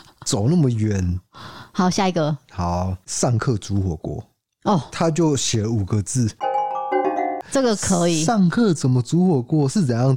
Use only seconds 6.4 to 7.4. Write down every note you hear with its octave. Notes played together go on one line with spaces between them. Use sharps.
A#4 C5 D#5 G5 G#5 C6
G#5 C6
A#5 D6
D4 F#4 C5 C#5 G5
D#4 G4 D#5 F5 A5
D#5 F5 F#5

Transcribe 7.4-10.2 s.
这个可以。上课怎么煮火锅？是怎样？